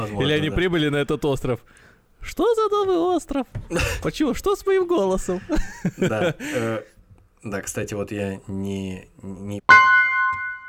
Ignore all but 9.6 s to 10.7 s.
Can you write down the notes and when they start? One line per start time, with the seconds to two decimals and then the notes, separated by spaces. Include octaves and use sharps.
9.69 C6 F#6 C7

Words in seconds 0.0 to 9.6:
Или они да. прибыли на этот остров. Что за новый остров? Почему? Что с моим голосом? Да. Э, да, кстати, вот я не, не